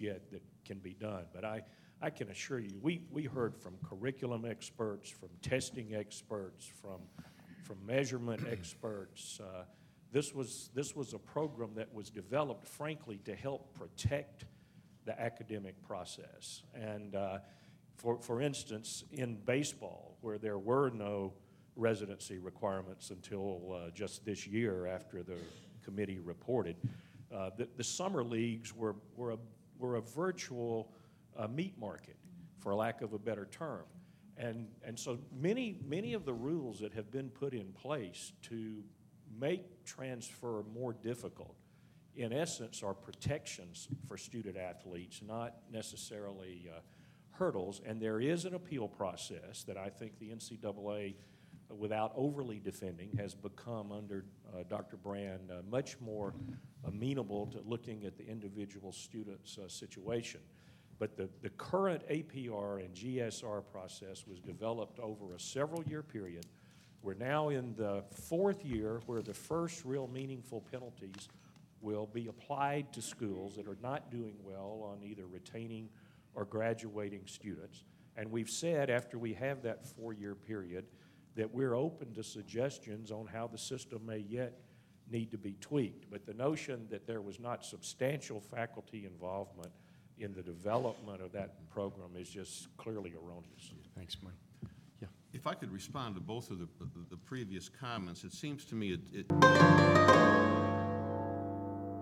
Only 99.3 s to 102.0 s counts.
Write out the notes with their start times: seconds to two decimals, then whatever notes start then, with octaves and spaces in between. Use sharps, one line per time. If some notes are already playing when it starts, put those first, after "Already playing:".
Already playing: G2 D3 F3
99.42 C5
99.55 D5
99.60 G2 D3 F3 C#5
99.78 D5
99.95 D#5
100.08 C5
100.12 G2 E3 A3 C#5